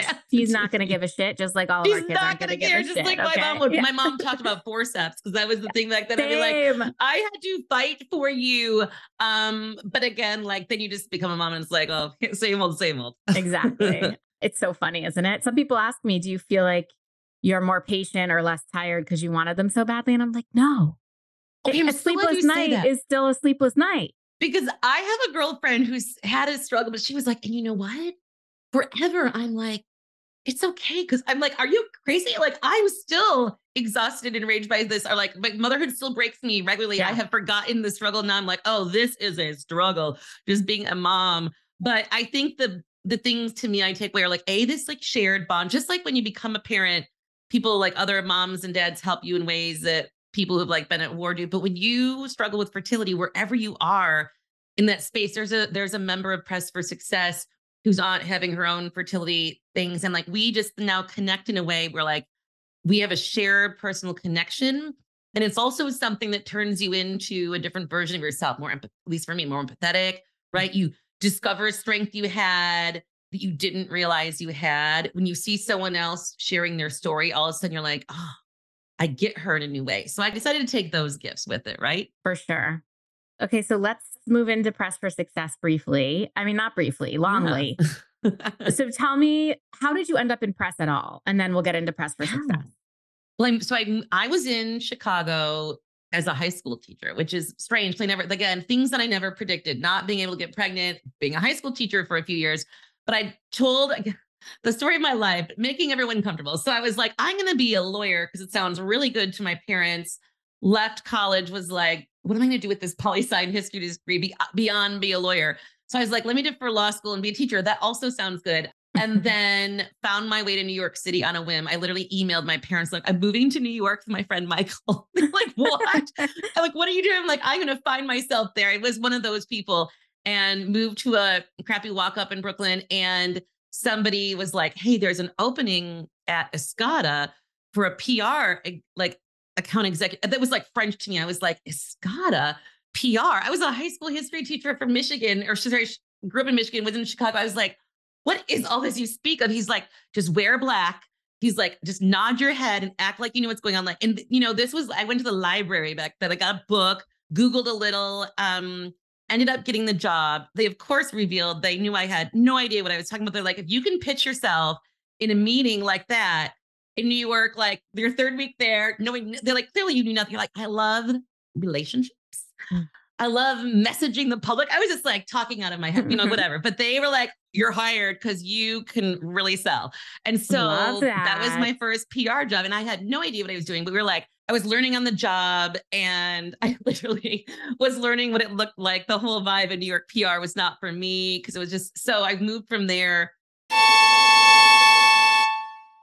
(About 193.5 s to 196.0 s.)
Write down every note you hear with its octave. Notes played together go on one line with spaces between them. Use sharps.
A5 C#6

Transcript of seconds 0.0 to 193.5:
I had to She's do not going to give a shit, just like all of She's our kids not gonna give care, just shit. like my okay? mom would. Yeah. My mom talked about forceps because that was the thing back then. I'd be like, I had to fight for you. Um, but again, like then you just become a mom and it's like, oh, same old, same old. exactly. It's so funny, isn't it? Some people ask me, do you feel like you're more patient or less tired because you wanted them so badly? And I'm like, no. Okay, I'm a you sleepless night is still a sleepless night. because I have a girlfriend who's had a struggle, but she was like, and you know what? Forever, I'm like, it's okay. Because I'm like, are you crazy? Like, I'm still exhausted and enraged by this. Or like, my motherhood still breaks me regularly. Yeah. I have forgotten the struggle. Now I'm like, oh, this is a struggle, just being a mom. But I think the the things to me I take away are like, a this like shared bond, just like when you become a parent, people like other moms and dads help you in ways that people who've like been at war do. But when you struggle with fertility, wherever you are in that space, there's a there's a member of Press for Success who's on having her own fertility things. And like we just now connect in a way where like we have a shared personal connection. And it's also something that turns you into a different version of yourself, more at least for me, more empathetic, right? You discover a strength you had that you didn't realize you had. When you see someone else sharing their story, all of a sudden you're like, oh, I get her in a new way. So I decided to take those gifts with it, right? For sure. Okay, so let's move into Press for Success briefly. I mean, not briefly, longly. so tell me, how did you end up in press at all? And then we'll get into Press for Yeah. Success. Well, I'm, so I I was in Chicago as a high school teacher, which is strange. I never again things that I never predicted. Not being able to get pregnant, being a high school teacher for a few years, but I told the story of my life, making everyone comfortable. So I was like, I'm going to be a lawyer because it sounds really good to my parents. Left college, was like, what am I going to do with this poli sci history degree beyond be a lawyer? So I was like, let me defer law school and be a teacher. That also sounds good. And then found my way to New York City on a whim. I literally emailed my parents, like, I'm moving to New York with my friend Michael. like, what? I'm like, what are you doing? I'm like, I'm going to find myself there. I was one of those people and moved to a crappy walk up in Brooklyn. And somebody was like, hey, there's an opening at Escada for a PR, like account executive. That was like French to me. I was like, Escada PR. I was a high school history teacher from Michigan, or sorry, grew up in Michigan, was in Chicago. I was like, what is all this you speak of? He's like, just wear black. He's like, just nod your head and act like you know what's going on. Like, and you know, this was I went to the library back then. I got a book, Googled a little, um, ended up getting the job. They of course revealed they knew I had no idea what I was talking about. They're like, if you can pitch yourself in a meeting like that in New York, like your third week there, knowing they're like, clearly you knew nothing. You're like, I love relationships. Mm. I love messaging the public. I was just like talking out of my head, you know, whatever. But they were like, you're hired because you can really sell. And so that. that. was my first PR job. And I had no idea what I was doing. But we were like, I was learning on the job and I literally was learning what it looked like. The whole vibe in New York PR was not for me because it was just so I moved from there